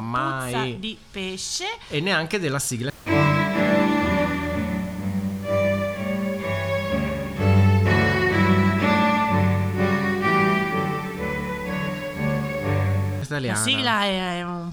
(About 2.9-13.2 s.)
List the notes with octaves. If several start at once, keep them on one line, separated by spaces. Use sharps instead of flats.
F#2 D3 G3 E4
A2 E3 G3 D4
E2 B2 F#3
F#3
A2
G2 F#3
G2 E3 G3 D5
A2 G3 C#5
G2 E3 G3 C#5
D2 C#3 G3
G2 F#3 A4
D2 C#3 E3 F#4
G2 F#3 E4
A2 F#3 D4
G2 D3 F#3
F#2 C#3 G3 F#4
A2 E3 G3 G4
F#2 D3 F#3 A4
D2 D3 F#3 B4
E2 D3 F#3 C#5
D2 D3 G3 C#5
G2 D3 F#3